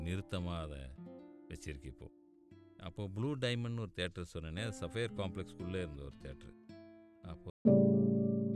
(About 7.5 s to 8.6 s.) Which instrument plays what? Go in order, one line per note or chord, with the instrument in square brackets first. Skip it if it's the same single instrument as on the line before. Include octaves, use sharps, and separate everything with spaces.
[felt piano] A2 C#3 G3 D5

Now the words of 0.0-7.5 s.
நிறுத்தமாக அதை வச்சிருக்கு இப்போது அப்போது ப்ளூ டைமண்ட் ஒரு தேட்டர் சொன்னேனே அது சஃபேர் காம்ப்ளெக்ஸ்க்குள்ளே இருந்த ஒரு தேட்ரு அப்போ